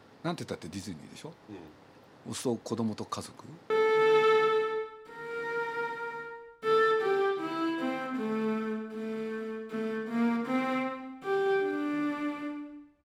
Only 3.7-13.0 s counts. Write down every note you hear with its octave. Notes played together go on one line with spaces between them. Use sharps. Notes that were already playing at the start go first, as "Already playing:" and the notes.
Already playing: A4
A#4
A4
G4
E4
C4
A3
A3
A3
A#3
C4
G4
D4